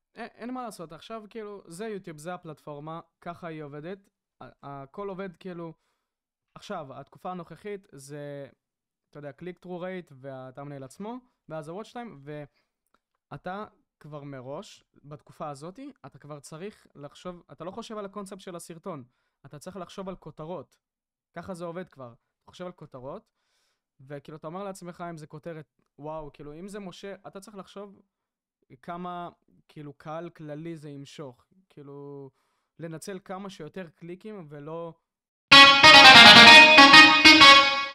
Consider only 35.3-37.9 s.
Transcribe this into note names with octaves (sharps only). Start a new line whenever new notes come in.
C#4
D#4
C#4
C4
A#3
G#3
A#3
D#4
C#4
D#4
D#4
C#4